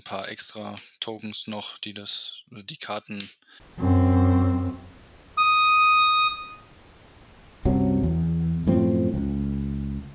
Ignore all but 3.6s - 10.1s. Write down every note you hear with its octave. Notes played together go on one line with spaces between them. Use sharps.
F#2 C4
D#6
C2 F#2 C3 F#3
E2
F#2 A2 F3 C4
C#2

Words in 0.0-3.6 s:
paar extra Tokens noch, die das, die Karten